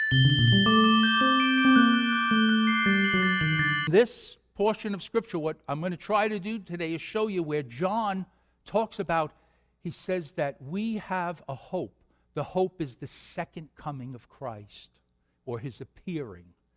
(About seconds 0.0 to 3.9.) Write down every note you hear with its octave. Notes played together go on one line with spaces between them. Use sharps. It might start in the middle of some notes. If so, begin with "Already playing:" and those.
Already playing: A6
C3 G7
D3
G7
A#2
G3 G7
A3 D6
D6
G6
C4 G7
D7
D7
C4
A#3 F#6
F#6
F#6
A3 G7
F#6
C7
G3 A6
F#7
F#3
A6
D#3 F#7
D3 A6